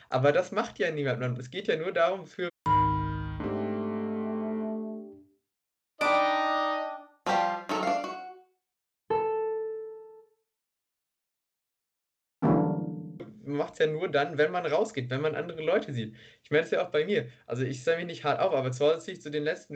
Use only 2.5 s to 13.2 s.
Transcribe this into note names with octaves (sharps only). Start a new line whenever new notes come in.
G#1 C#2 D#3 B5 F6
G#2 A3 C4 D4 G4
D4 D#4 D#5 G5 A5 B5 D6
F3 G3 F4 G4 A5
D#3 F#3 A4
D4 F5
F#4
A4
D3 E3 F#3 G3 A#3 C#4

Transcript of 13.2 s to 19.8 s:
man macht es ja nur dann, wenn man rausgeht, wenn man andere Leute sieht. Ich merke es ja auch bei mir. Also ich sehe mich nicht hart auf, aber zu Hause ziehe ich so den letzten